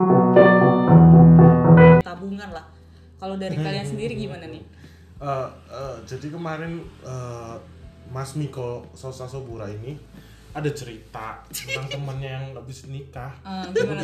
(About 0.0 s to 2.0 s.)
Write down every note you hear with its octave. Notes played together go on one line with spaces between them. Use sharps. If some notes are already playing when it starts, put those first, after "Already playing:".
Already playing: F#3
B2
F#3 D5
B2
E2
B2
B2
E2
B4